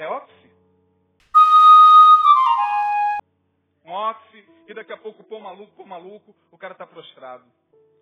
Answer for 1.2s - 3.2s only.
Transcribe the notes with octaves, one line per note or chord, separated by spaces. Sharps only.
D#6
D6
C6
A#5
G#5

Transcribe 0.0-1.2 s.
É óxido?